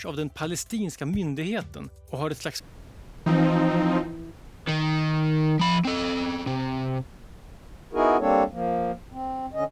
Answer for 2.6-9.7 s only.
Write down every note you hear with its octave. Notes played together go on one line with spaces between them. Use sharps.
E3 F3 C4 D#4
D#3
F3 B5
C4 A4
C3
B3 D#4 E4 F#4 G#4 A#4
G3 A#3 C4 D4 A4 C#5
F3 A#3
C4
D3 C#4 D#5